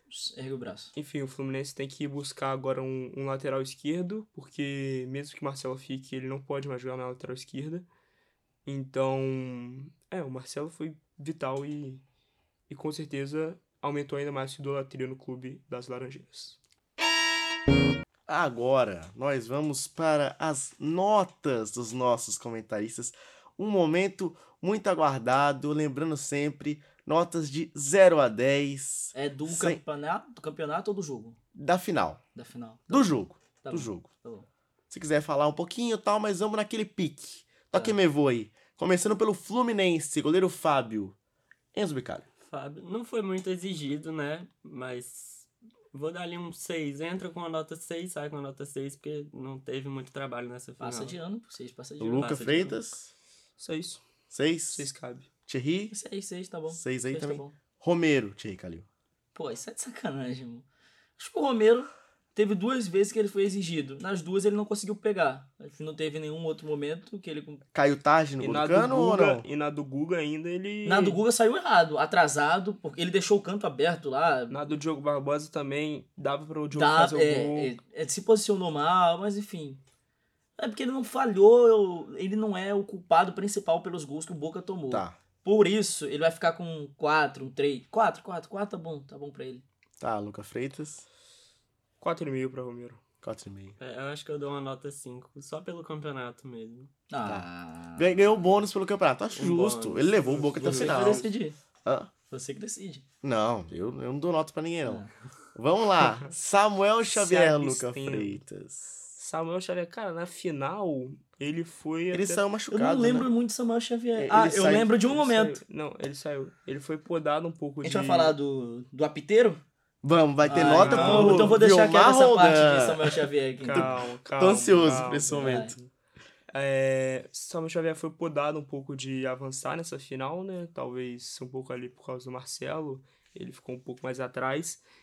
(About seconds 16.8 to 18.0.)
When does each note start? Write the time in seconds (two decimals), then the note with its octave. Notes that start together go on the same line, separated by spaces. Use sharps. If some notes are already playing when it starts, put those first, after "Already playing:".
16.98 E4 A#5
17.68 E2 C#3 A#4